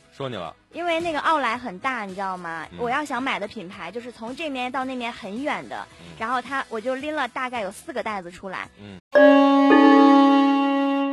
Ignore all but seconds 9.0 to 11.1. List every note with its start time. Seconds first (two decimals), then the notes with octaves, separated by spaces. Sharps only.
9.15 C#4 D5
9.70 D#4 A4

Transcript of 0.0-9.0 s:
说你了，因为那个奥莱很大，你知道吗？嗯。我要想买的品牌就是从这面到那面很远的，然后他我就拎了大概有四个袋子出来，嗯。